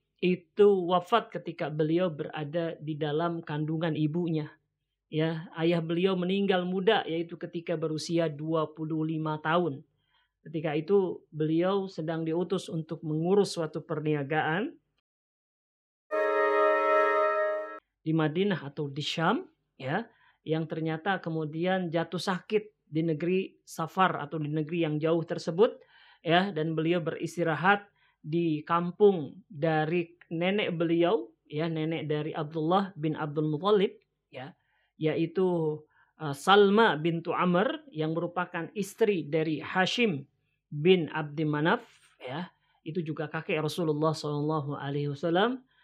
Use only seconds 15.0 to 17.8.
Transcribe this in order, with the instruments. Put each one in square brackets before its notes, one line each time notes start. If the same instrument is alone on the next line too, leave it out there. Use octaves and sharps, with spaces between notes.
[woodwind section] D#4 G#4 A4 C#5 D#5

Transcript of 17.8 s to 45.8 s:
di Madinah atau di Syam ya, yang ternyata kemudian jatuh sakit di negeri Safar atau di negeri yang jauh tersebut ya dan beliau beristirahat di kampung dari nenek beliau ya nenek dari Abdullah bin Abdul Muthalib ya yaitu uh, Salma bintu Amr yang merupakan istri dari Hashim bin Abdi Manaf ya. Itu juga kakek Rasulullah Shallallahu Alaihi Wasallam.